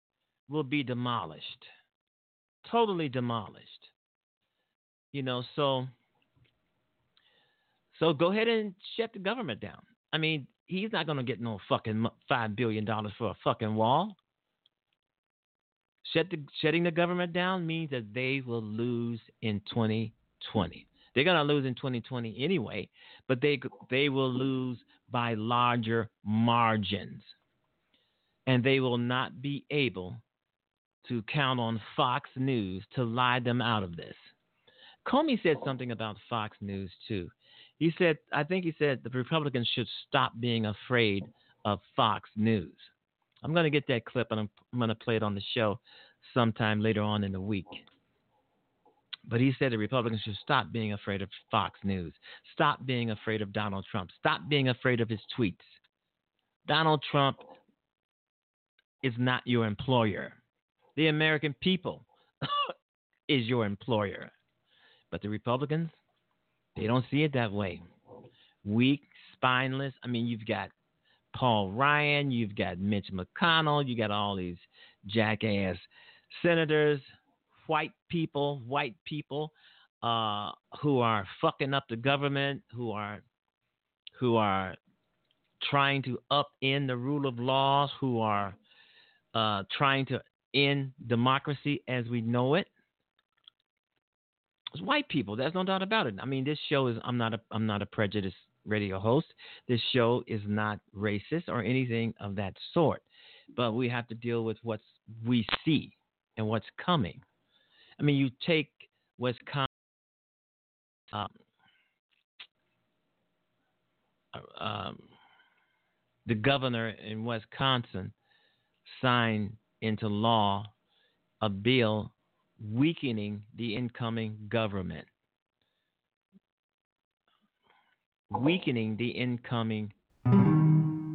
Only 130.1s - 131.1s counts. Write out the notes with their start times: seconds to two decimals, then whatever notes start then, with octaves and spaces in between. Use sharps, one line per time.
130.26 B2
130.32 G3
130.39 B2
130.45 D#3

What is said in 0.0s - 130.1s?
will be demolished. Totally demolished. You know, so so go ahead and shut the government down. I mean, he's not going to get no fucking five billion dollars for a fucking wall. The, shutting the government down means that they will lose in 2020. They're going to lose in 2020 anyway, but they they will lose by larger margins. And they will not be able to count on Fox News to lie them out of this. Comey said something about Fox News too. He said, I think he said the Republicans should stop being afraid of Fox News. I'm going to get that clip and I'm, I'm going to play it on the show sometime later on in the week. But he said the Republicans should stop being afraid of Fox News. Stop being afraid of Donald Trump. Stop being afraid of his tweets. Donald Trump is not your employer. The American people is your employer. But the Republicans, they don't see it that way. Weak, spineless. I mean, you've got Paul Ryan, you've got Mitch McConnell, you got all these jackass senators white people, white people uh, who are fucking up the government, who are who are trying to upend the rule of laws, who are uh, trying to end democracy as we know it. It's white people. There's no doubt about it. I mean, this show is. I'm not a. I'm not a prejudiced radio host. This show is not racist or anything of that sort. But we have to deal with what we see and what's coming. I mean, you take Wisconsin. Um, um, the governor in Wisconsin signed into law a bill weakening the incoming government. Weakening the incoming